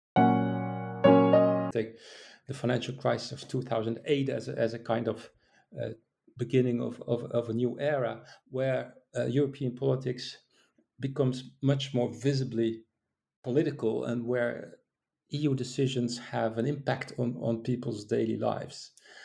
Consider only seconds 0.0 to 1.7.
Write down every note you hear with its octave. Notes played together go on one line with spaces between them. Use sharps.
A#2 F#3 A#3 C#4 F#5
A#2 F#3 A#3 C#4 C#5
D#5